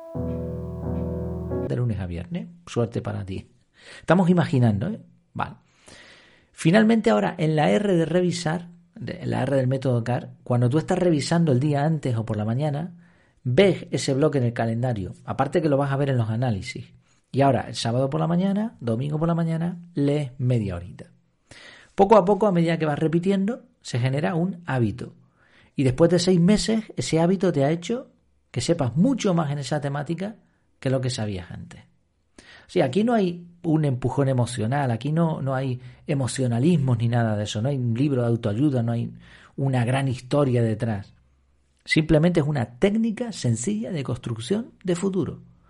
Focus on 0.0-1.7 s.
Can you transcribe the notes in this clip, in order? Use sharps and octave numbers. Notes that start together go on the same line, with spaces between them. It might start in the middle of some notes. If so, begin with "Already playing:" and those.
Already playing: E4
E2 B2 F#3
E2 B2 F#3
B2 F#3 C#4